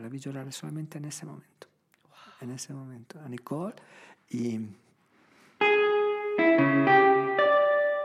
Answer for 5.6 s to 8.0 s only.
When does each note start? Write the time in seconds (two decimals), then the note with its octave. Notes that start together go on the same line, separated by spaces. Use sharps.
5.61 G#4
6.39 E4
6.58 C#3
6.87 G4
7.39 D5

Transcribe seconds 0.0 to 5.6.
La vi llorar solamente en ese momento. En ese momento. A Nicole. Y,